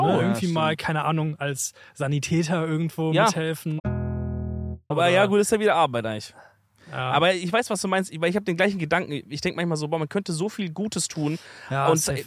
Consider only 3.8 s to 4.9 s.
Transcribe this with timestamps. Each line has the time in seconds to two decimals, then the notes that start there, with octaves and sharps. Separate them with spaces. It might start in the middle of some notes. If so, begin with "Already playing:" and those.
3.85 E2 B2 G#3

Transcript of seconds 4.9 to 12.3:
Aber ja, gut, ist ja wieder Arbeit eigentlich. Ja, Aber ich weiß, was du meinst, weil ich habe den gleichen Gedanken. Ich denke manchmal so, boah, man könnte so viel Gutes tun. ja, und safe.